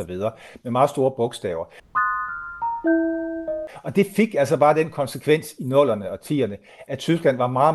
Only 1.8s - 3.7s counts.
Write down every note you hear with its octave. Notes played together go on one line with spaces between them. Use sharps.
C6 D#6 F#6 A6
F6
A#5
E4 E5 G6
D#5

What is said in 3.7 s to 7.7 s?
Og det fik altså bare den konsekvens i nullerne og tierne, at Tyskland var meget,